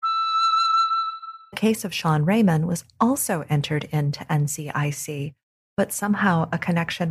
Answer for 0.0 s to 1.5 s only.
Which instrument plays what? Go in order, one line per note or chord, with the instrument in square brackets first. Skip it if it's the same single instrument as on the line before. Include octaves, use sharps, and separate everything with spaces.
[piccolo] E6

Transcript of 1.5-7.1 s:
case of Shawn Raymond was also entered into NCIC, but somehow a connection